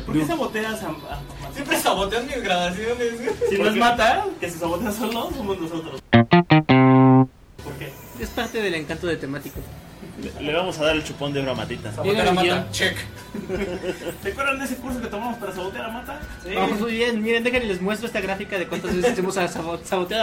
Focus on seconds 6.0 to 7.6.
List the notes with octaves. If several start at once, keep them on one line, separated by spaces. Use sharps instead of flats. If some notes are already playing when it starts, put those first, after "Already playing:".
A#2
F3
D#3
C3